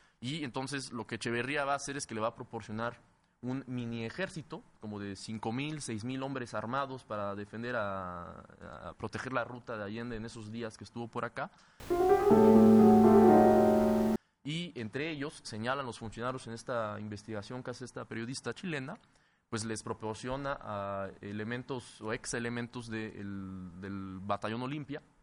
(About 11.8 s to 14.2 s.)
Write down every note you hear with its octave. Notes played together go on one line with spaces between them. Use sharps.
F4
F#4
G4
G#4
A2 G4 A4
A3 F4 G4
F#3 F#4 G#4
A3 F4 G4
G4
F#4
F#3 D#4 F4